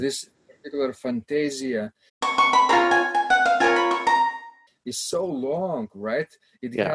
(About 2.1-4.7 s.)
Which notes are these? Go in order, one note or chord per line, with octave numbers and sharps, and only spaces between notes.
C#6
C#6
B5
F4 G#4 C#5 A#5
G#5
G#5
F#5
F5
F4 A#4 C#5 G#5
B5
C#6
A#5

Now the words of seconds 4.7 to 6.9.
is so long, right? It Yeah.